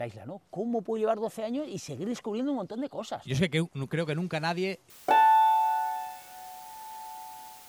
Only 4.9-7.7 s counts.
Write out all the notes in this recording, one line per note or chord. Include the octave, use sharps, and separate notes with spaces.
F#5 A5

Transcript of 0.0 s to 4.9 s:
la isla, ¿no? ¿Cómo puedo llevar 12 años y seguir descubriendo un montón de cosas? Yo sé que creo que nunca nadie